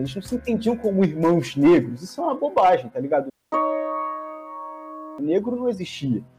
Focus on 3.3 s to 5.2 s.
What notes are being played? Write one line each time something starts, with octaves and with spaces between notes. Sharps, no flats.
D#4 C#5